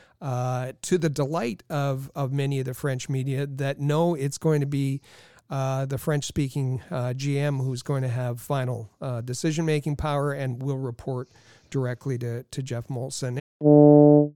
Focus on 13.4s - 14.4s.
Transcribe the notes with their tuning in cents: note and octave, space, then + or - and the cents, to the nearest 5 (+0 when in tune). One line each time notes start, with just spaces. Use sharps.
D3 +10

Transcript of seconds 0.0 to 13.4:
uh, to the delight of, of many of the French media that know it's going to be uh, the French speaking uh, GM who's going to have final uh, decision making power and will report directly to, to Geoff Molson.